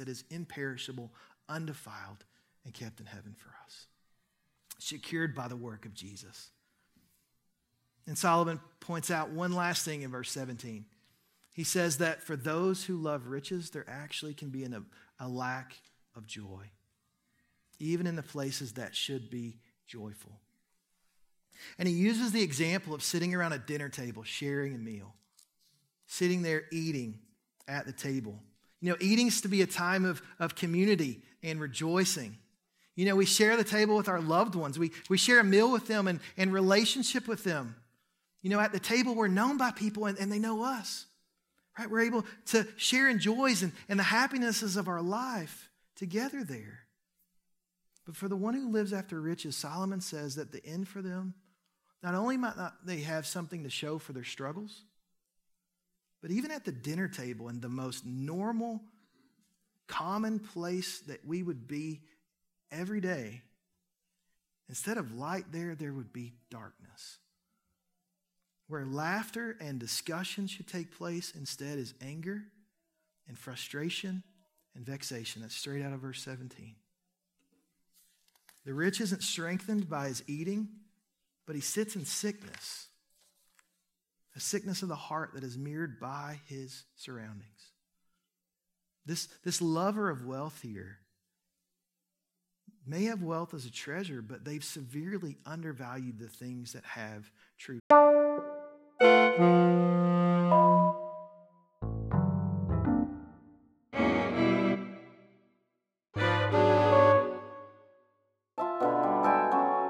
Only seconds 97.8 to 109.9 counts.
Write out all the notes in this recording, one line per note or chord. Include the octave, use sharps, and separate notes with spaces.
D4
A3 F4 B4 F#5
F3
D#5 B5
A1
G2 D3 E3 F#3
D#2 G#2 E3
F#1 A#3 C4 D4
E2 G#2 F#3 A#3 C#4
B2 G3 E4
G#2 F3 B4 D5
F#3 B3 D4 G#4
C#5
F4 E5 A5
B2 D3 B5
G3
G#3 A4 G5 G#5
F#3 C#4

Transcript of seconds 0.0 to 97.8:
that is imperishable, undefiled, and kept in heaven for us, secured by the work of Jesus. And Solomon points out one last thing in verse 17. He says that for those who love riches, there actually can be an, a lack of joy even in the places that should be joyful. And he uses the example of sitting around a dinner table, sharing a meal, sitting there eating at the table. You know, eating's to be a time of, of community and rejoicing. You know, we share the table with our loved ones. We, we share a meal with them and, and relationship with them. You know, at the table, we're known by people and, and they know us. Right? We're able to share in joys and, and the happinesses of our life together there. But for the one who lives after riches, Solomon says that the end for them, not only might not they have something to show for their struggles, but even at the dinner table in the most normal, common place that we would be every day, instead of light there, there would be darkness. Where laughter and discussion should take place, instead is anger and frustration and vexation. That's straight out of verse 17. The rich isn't strengthened by his eating, but he sits in sickness, a sickness of the heart that is mirrored by his surroundings. This, this lover of wealth here may have wealth as a treasure, but they've severely undervalued the things that have true